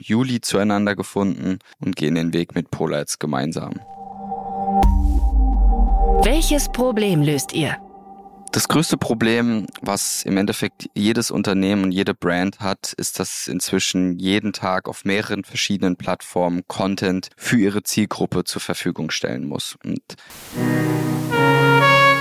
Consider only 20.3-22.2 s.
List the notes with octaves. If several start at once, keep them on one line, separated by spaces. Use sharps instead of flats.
B2 D#3 G3
C#3 F3 A#4
C#5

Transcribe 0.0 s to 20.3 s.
Juli zueinander gefunden und gehen den Weg mit Polar jetzt gemeinsam. Welches Problem löst ihr? Das größte Problem, was im Endeffekt jedes Unternehmen und jede Brand hat, ist, dass inzwischen jeden Tag auf mehreren verschiedenen Plattformen Content für ihre Zielgruppe zur Verfügung stellen muss. Und